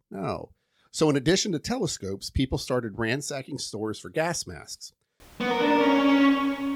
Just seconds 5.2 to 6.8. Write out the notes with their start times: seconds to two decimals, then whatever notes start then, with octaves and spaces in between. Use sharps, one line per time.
5.41 B3
5.51 A#4
5.61 D4
5.70 A#4
5.80 C#4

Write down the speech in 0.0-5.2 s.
No. So, in addition to telescopes, people started ransacking stores for gas masks.